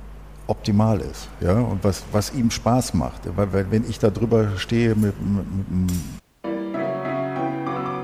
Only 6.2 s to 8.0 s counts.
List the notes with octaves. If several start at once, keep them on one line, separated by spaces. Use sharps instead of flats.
E3 G3 A#3 D5
C#3 F#3 A#3 C#4 E5
C#3 F#3 C#4 E5
C#3 E3 B3 G5
C#3 F#3 B3 D6
E6
D6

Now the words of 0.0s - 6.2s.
optimal ist ja, und was, was ihm Spaß macht. Weil, wenn ich da drüber stehe mit, mit, mit,